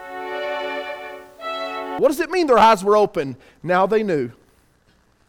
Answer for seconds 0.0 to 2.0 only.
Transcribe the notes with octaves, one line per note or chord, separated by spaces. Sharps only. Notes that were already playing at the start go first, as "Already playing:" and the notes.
Already playing: C#4 F#4 A4
D5
C#4 F#4 A4 E5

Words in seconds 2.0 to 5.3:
What does it mean their eyes were open? Now they knew.